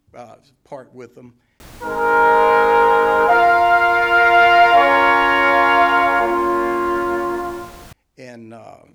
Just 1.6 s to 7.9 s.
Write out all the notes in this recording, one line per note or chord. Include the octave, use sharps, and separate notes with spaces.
G#3 C4 D#4 A#4
F4 A#4 F5
C#4 F4 A#4 C#5 F5
A#3 C#4 F4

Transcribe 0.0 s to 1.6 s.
uh, part with them